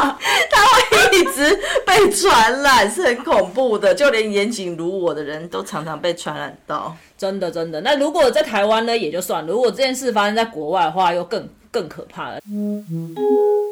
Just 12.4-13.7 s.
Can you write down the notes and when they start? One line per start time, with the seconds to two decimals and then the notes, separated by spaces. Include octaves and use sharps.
12.46 G#3
12.87 E3
13.16 C4 G#4 G#5
13.34 B4